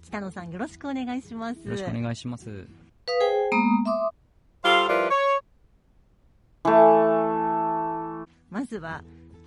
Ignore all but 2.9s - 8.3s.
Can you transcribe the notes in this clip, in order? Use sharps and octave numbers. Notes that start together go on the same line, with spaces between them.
B4 F5 D#6
G#4 C5 G5 G#5
G#3 A#3 B3 A#5 D#6
E5 C6 D6 D#6
G3 F4 A4 C5 F5
F3 G3 E4 F4 A#4 B4
C#5
E3 A3